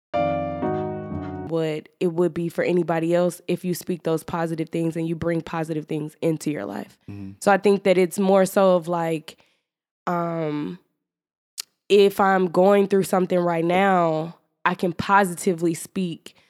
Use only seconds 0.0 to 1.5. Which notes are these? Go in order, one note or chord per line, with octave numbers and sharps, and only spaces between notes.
F2 D#3 D5 F5
G#2 D#3 D#4 F#4
F#2 D3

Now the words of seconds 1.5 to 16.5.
what it would be for anybody else if you speak those positive things and you bring positive things into your life. Mhm. So I think that it's more so of like, um, if I'm going through something right now, I can positively speak.